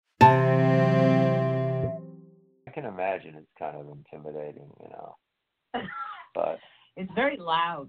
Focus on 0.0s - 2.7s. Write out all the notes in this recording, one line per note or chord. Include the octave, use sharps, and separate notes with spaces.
C3 E3 F#3 C4 E5 A5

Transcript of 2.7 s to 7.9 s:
can imagine it's kind of intimidating, you know. But It's very loud.